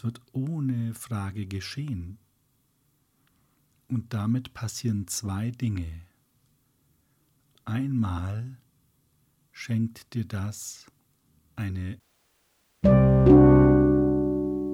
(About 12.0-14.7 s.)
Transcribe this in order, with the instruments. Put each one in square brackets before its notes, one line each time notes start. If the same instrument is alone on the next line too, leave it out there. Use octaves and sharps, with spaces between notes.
[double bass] C2 C3 [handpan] G3 D5
[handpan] D4 F#4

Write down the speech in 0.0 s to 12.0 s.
wird ohne Frage geschehen. Und damit passieren zwei Dinge. Einmal schenkt dir das eine